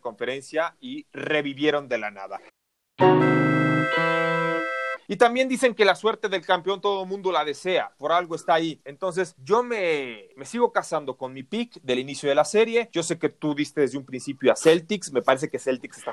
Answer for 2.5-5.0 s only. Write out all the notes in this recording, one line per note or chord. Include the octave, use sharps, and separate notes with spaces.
C3 D#3 F#4 C#5 A#5
C5 E5
E4 B4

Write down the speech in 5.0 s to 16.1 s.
Y también dicen que la suerte del campeón todo el mundo la desea, por algo está ahí. Entonces yo me, me sigo casando con mi pick del inicio de la serie. Yo sé que tú diste desde un principio a Celtics, me parece que Celtics está